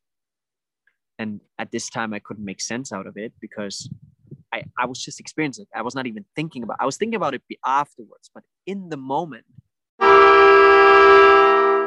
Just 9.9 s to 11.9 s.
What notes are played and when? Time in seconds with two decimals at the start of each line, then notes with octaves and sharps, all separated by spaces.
10.01 A#3 E4 G4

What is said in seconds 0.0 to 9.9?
And at this time i couldn't make sense out of it because I, I was just experiencing it. I was not even thinking about i was thinking about it afterwards but in the moment